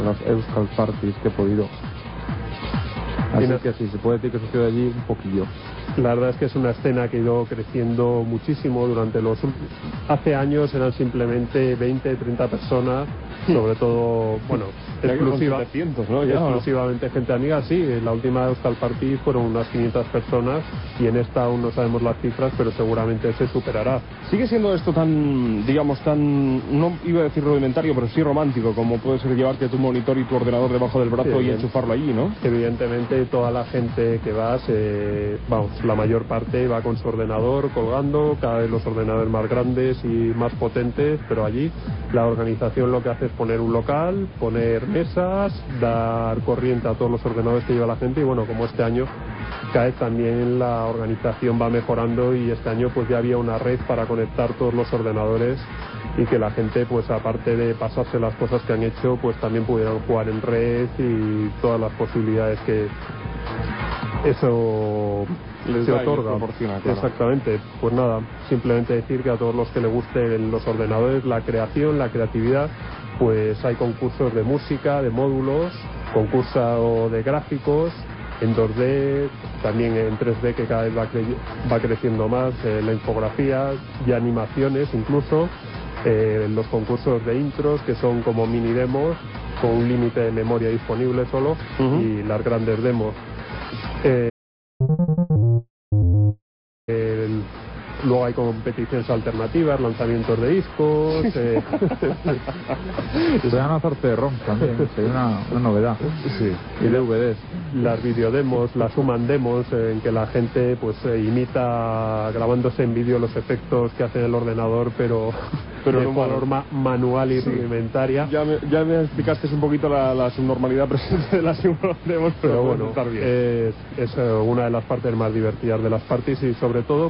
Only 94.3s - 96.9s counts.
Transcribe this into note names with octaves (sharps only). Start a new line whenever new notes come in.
C3
D#3
F3
D#3
F3
D#3
G#2
A#2
G#2
F2
G#2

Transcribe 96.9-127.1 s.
Luego hay competiciones alternativas, lanzamientos de discos. eh, Se van a hacerte de ROM también, sería una, una novedad. sí. Y DVDs. las videodemos, las human demos, eh, en que la gente pues eh, imita grabándose en vídeo los efectos que hace el ordenador, pero, Pero de forma manual y Sí. rudimentaria. Ya me, ya me explicaste un poquito la, la subnormalidad presente de las demos, pero, Pero bueno, estar bien. es, es, eh, una de las partes más divertidas de las parties y sobre todo